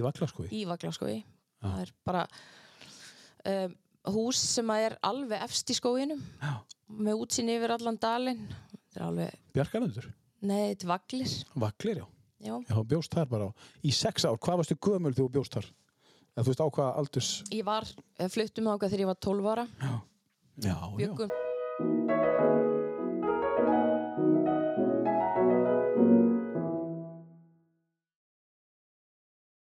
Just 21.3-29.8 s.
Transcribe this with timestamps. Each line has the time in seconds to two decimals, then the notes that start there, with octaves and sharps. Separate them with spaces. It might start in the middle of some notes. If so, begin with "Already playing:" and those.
Already playing: B4 D#5
21.79 E3 A#3 D#4 F#4
22.08 C#5 E5
22.23 B4 D#5
22.31 C#5
22.38 D#3 A#3 C#4 F#4 G#4 B4
22.98 F#3 B3 E4
23.23 G#4
23.27 A#4
23.42 A#4 C#5
23.57 B2 A#3 D#4 F#4 B4 D#5
23.67 G#5
23.72 D#5 F#5
24.17 D#3 F#3 B3 D#4 F#4
24.34 E5
24.46 D#5 F#5
24.76 B2 G#3 C#4 E4
25.05 E5 G#5
25.20 F#5 A#5
25.35 B2 F#3 B3 C#5 E5
25.50 B4 D#5
25.66 G#4 B4
25.95 A#2 F#3 A#3 C#4 F#4
26.55 E3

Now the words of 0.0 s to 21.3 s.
í vakla sko í Vagla sko það er bara um, hús sem að er alveg efst í skóginum. Já. með útsýn yfir allan er alveg, Bjarkaröndur, nei, þetta er Vaglir. Vaklir já. Já, Já, bjóst þar bara á, í sex ár, hvað varstu gömul þegar þú bjóst þar? Eða þú veist á hvað aldurs ég var, eh, fluttum ákvað þegar ég var 12 ára. Já, já, byggum